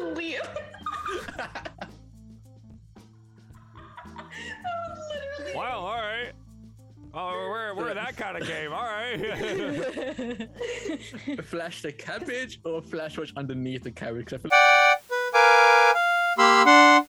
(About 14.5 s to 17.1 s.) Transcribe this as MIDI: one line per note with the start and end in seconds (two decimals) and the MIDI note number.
14.51 14.92 74
14.51 14.92 78
14.51 14.92 79
15.11 15.28 71
15.34 15.91 70
15.34 15.91 71
15.34 15.91 77
15.34 15.91 80
15.34 15.91 86
15.94 16.33 77
16.38 16.62 58
16.38 16.62 67
16.38 16.62 77
16.38 16.62 83
16.38 16.62 84
16.38 16.62 88
16.66 16.97 62
16.66 16.97 78
16.66 16.97 84